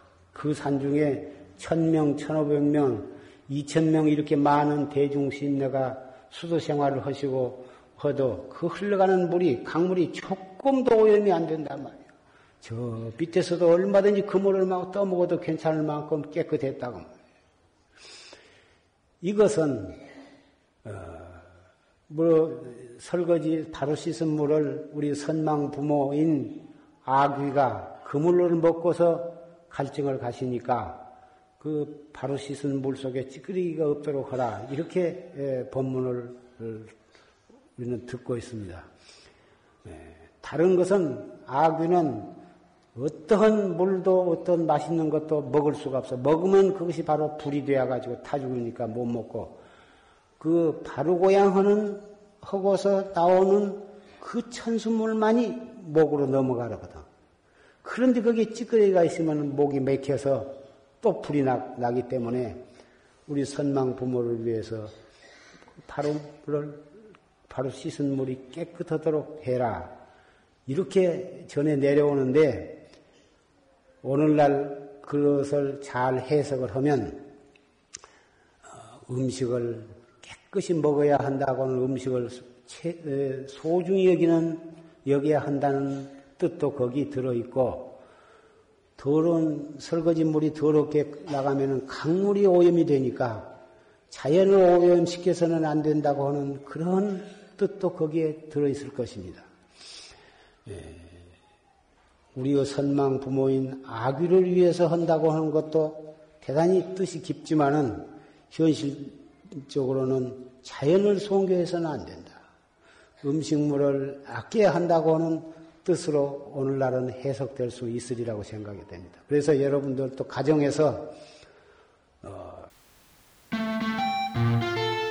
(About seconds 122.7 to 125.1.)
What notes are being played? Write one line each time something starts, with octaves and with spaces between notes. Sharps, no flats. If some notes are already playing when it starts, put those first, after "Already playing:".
A3
A3
G5
A#2
F4
A4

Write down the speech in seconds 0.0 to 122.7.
그산 중에 천명, 천오백 명, 이천 명 이렇게 많은 대중신내가 수도 생활을 하시고 허도 그 흘러가는 물이 강물이 조금도 오염이 안 된단 말이에요. 저 밑에서도 얼마든지 그 물을 막 떠먹어도 괜찮을 만큼 깨끗했다고 말 이것은 어, 뭐 설거지 바로 씻은 물을 우리 선망 부모인 아귀가 그 물을 먹고서 갈증을 가시니까 그 바로 씻은 물 속에 찌끄리기가 없도록 하라. 이렇게 예, 법문을 우리는 듣고 있습니다. 예, 다른 것은 아귀는 어떠한 물도 어떤 맛있는 것도 먹을 수가 없어. 먹으면 그것이 바로 불이 되어가지고 타 죽으니까 못 먹고 그 바로고양 하는 허고서 나오는 그 천수물만이 목으로 넘어가거든. 그런데 거기에 찌끄레기가 있으면 목이 맥혀서 또 불이 나, 나기 때문에 우리 선망 부모를 위해서 바로 물을 바로 씻은 물이 깨끗하도록 해라. 이렇게 전해 내려오는데 오늘날 그것을 잘 해석을 하면 어, 음식을 깨끗이 먹어야 한다고는 음식을 소중히 여기는 여겨야 한다는 뜻도 거기 들어 있고 더러운 설거지 물이 더럽게 나가면 강물이 오염이 되니까 자연을 오염시켜서는 안 된다고 하는 그런 뜻도 거기에 들어 있을 것입니다. 예. 우리의 선망 부모인 아귀를 위해서 한다고 하는 것도 대단히 뜻이 깊지만은 현실적으로는 자연을 송교해서는 안 된다. 음식물을 아껴야 한다고 하는 뜻으로 오늘날은 해석될 수 있으리라고 생각이 됩니다. 그래서 여러분들도 가정에서 어,